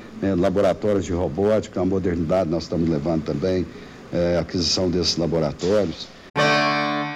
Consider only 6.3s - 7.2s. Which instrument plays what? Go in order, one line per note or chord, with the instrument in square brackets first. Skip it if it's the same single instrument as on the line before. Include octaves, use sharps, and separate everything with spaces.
[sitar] D3 A3 D5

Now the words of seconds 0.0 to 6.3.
né, laboratórios de robótica, a modernidade nós estamos levando também, é, aquisição desses laboratórios.